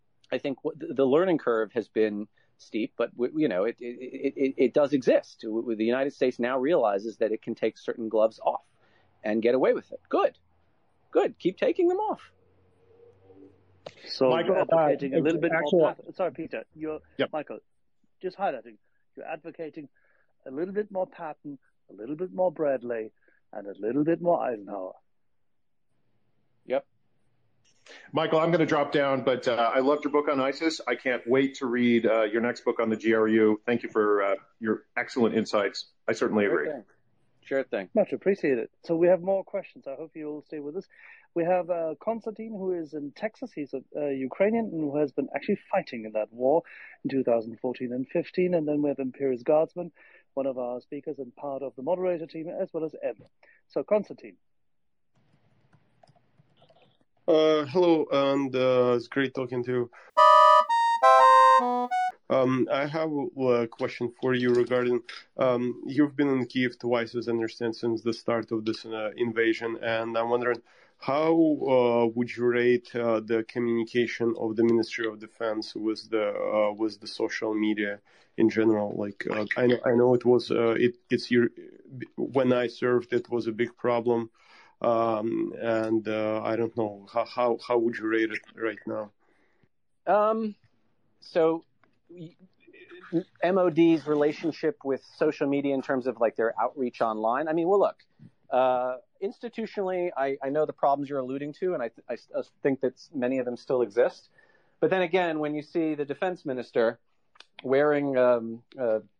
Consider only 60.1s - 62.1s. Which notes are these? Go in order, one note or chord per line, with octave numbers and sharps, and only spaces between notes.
D5 D#5 B5
A#5
C5 E5 G5
C5 A#5
B3
F#5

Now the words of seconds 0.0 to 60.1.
I think the learning curve has been steep, but you know, it, it, it, it does exist. The United States now realizes that it can take certain gloves off and get away with it. Good, good. Keep taking them off. So Michael, advocating uh, a little bit more. Sorry, Peter. You're yep. Michael. Just highlighting. You're advocating a little bit more Patton, a little bit more Bradley, and a little bit more Eisenhower. Yep. Michael, I'm going to drop down, but uh, I loved your book on ISIS. I can't wait to read uh, your next book on the GRU. Thank you for uh, your excellent insights. I certainly agree. Okay. Sure thing. Much appreciated. So we have more questions. I hope you will stay with us. We have uh, Konstantin, who is in Texas. He's a, a, Ukrainian and who has been actually fighting in that war in 2014 and 15. And then we have Imperius Guardsman, one of our speakers and part of the moderator team, as well as M. So Konstantin. Uh, hello, and uh, it's great talking to you.